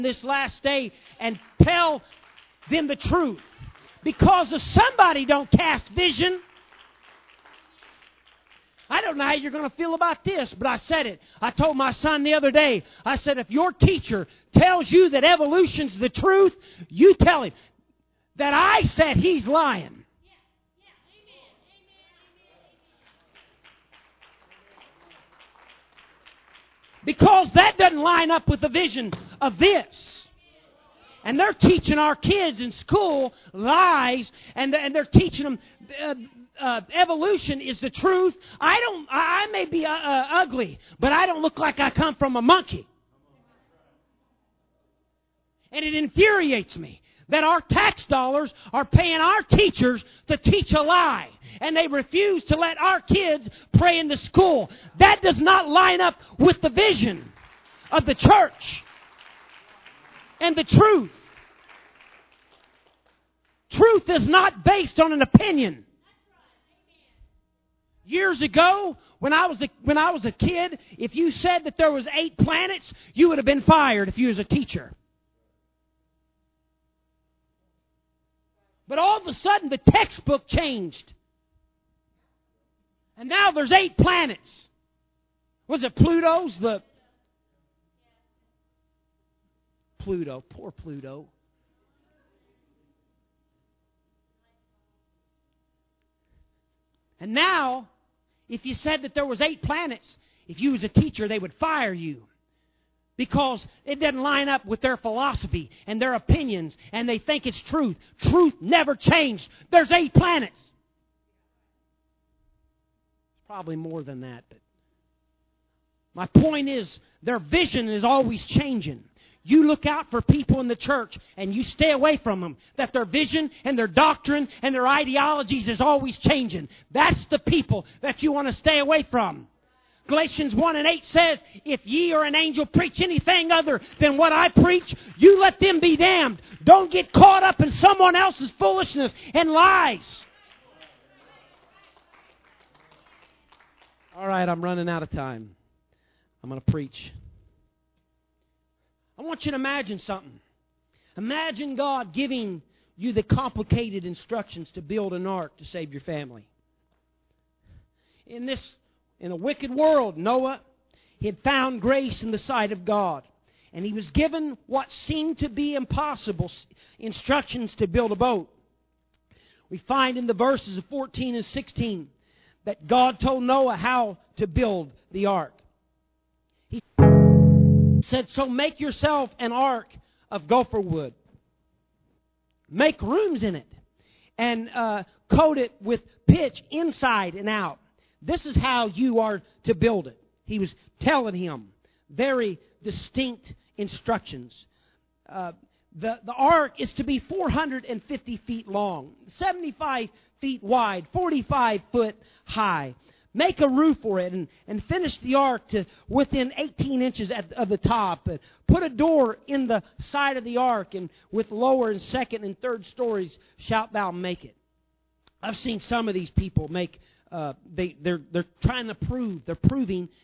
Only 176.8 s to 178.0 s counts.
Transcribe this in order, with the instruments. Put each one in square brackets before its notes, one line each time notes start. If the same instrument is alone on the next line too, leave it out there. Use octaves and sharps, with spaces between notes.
[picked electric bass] F#2 C#3 E3 G#3